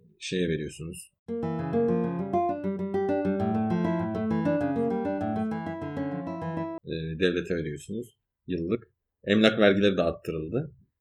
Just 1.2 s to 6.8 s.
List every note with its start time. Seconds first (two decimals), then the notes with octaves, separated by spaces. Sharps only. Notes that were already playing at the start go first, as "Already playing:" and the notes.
1.28 A#3
1.43 E3
1.59 C#3
1.73 A#3
1.88 F3
2.04 C#3
2.19 G3
2.33 F4
2.49 D4
2.64 G3
2.79 G3
2.94 G4
3.09 D4
3.25 G3
3.40 A2
3.54 A3
3.70 F3
3.84 E4
3.99 A2
4.15 A3
4.31 E3
4.45 D4
4.61 C#3
4.76 A#3
4.90 G3
5.05 D4
5.21 A2
5.36 A3
5.51 E3
5.66 E4
5.81 D3
5.97 C#4
6.11 F3
6.27 E4
6.41 E3
6.57 E4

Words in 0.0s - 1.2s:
şeye veriyorsunuz.